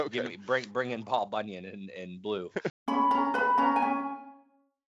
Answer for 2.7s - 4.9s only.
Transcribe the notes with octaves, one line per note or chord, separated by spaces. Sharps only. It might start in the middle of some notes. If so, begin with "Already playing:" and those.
C#4 B5
C#4 A#5
B4 B5
C#4 A#5
G#5
C#4